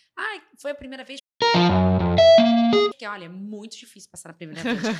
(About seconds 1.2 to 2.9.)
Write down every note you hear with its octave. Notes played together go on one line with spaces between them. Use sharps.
A#4
F3
F#2
F2
E5
A#3
G#4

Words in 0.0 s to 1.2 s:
Ah, foi a primeira vez?